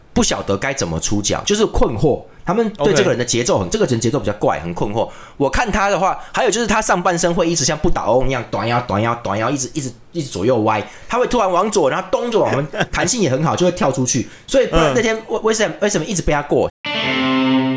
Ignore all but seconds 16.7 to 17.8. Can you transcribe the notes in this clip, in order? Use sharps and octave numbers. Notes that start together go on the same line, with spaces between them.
D4
A3
C3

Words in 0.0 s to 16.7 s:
不晓得该怎么出脚，就是困惑。他们对这个人的节奏很，这个人节奏比较怪，很困惑。我看他的话，还有就是他上半身会一直像不倒翁一样，短腰、短腰、短腰，一直一直一直左右歪。他会突然往左，然后咚就往我们，弹性也很好，就会跳出去。所以那天为为什么为什么一直被他过？